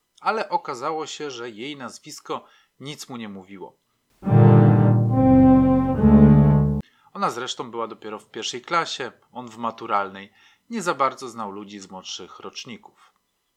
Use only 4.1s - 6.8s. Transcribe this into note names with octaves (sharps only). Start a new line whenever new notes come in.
G2 A#2 D3 D#3 G3
F#1 C4
D2 D3 G#3 A3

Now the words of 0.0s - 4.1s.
ale okazało się, że jej nazwisko nic mu nie mówiło.